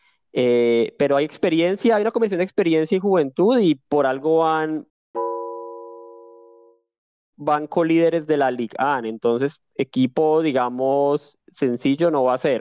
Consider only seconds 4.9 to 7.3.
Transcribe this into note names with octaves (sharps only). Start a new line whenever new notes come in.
F4 A#4 C#5 G#5 B5